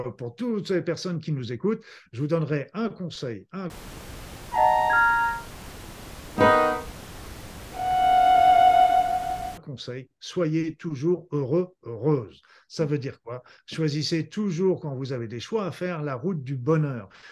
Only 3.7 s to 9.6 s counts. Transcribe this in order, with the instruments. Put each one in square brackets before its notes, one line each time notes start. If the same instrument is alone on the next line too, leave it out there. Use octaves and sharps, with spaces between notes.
[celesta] D#5 F#5 A5 [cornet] A#5
[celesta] F6 G#6
[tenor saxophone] D#3 [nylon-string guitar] B3 B4 [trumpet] D#4
[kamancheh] F5 F#5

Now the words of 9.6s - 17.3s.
conseil, soyez toujours heureux, heureuse. Ça veut dire quoi? Choisissez toujours, quand vous avez des choix à faire, la route du bonheur.